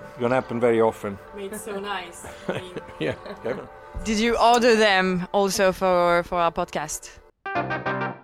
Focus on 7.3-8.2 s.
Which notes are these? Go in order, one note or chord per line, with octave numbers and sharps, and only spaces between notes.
G4
C2 D4 F4
D#4 G4
C3 G3 C4 D#4 G4
G4 A#4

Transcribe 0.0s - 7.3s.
gonna happen very often. Made so nice. Yeah, kind of. Did you order them also for for our podcast?